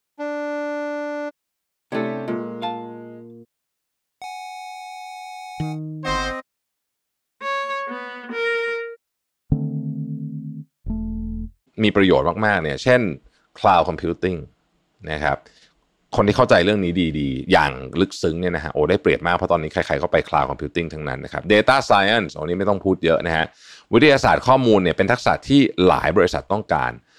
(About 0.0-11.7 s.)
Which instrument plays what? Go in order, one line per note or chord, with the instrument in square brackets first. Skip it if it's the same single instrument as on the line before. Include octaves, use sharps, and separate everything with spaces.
[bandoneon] D4
[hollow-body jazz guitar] C3 C#4 [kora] A3 C#5 [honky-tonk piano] D4 E4 G4
[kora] A#2 [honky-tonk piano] G#3
[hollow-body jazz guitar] F5 A5
[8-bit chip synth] F#5 G#5
[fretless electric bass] D#3
[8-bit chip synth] G1 F#5 [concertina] C4 D#5 [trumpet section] C5
[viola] C#5
B3
A#4
[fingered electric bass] D3 D#3 A3 C4
E1 A3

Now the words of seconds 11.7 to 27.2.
มีประโยชน์มากๆเนี่ย เช่น cloud computing นะครับ คนที่เข้าใจเรื่องนี้ดีๆ อย่างลึกซึ้งเนี่ยนะฮะโอ้ได้เปรียบมากเพราะตอนนี้ใครๆก็ไป cloud computing ทั้งนั้นนะครับ data science อันนี้ไม่ต้องพูดเยอะนะฮะ วิทยาศาสตร์ข้อมูลเนี่ยเป็นทักษะที่หลายบริษัทต้องการ